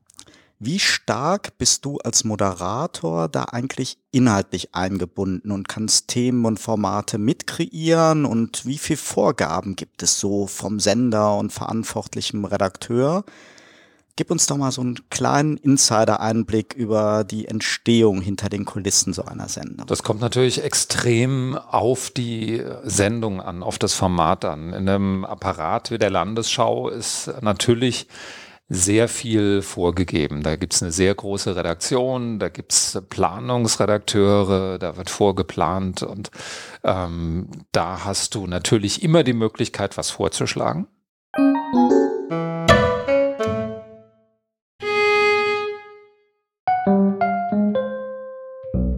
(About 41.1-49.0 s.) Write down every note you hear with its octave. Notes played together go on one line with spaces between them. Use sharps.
C#4 D#5 G5
A#5
B3 F4 G#5
C#4 F#4 G4 A4
E3
B4 D5 E5
C#4
A3
G#4
F#5
G3
F5
G#3
C5
B1